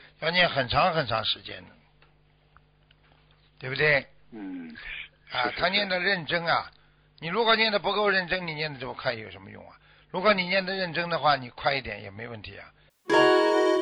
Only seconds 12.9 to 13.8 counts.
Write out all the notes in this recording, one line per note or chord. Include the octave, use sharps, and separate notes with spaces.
E4 F#4 G#4 A#4 D#5 A#5